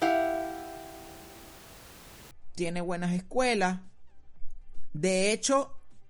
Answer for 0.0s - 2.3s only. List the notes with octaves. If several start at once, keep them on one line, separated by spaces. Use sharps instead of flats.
E4 G4 F5 F#5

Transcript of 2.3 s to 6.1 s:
tiene buenas escuelas. De hecho,